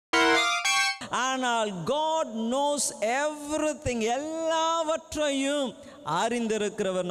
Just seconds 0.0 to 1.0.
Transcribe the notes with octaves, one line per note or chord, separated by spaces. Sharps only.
E4 A#4 F#5 C6
F5 D6 D#6
G5 C#6 C7 C#7 E7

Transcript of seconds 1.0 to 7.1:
ஆனால் காட் நோஸ் எவ்ரி எல்லாவற்றையும் அறிந்திருக்கிறவர்